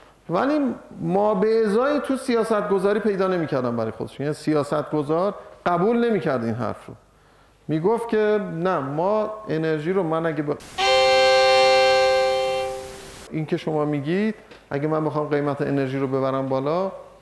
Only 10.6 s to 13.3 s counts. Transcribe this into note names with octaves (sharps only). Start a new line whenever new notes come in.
G4 C5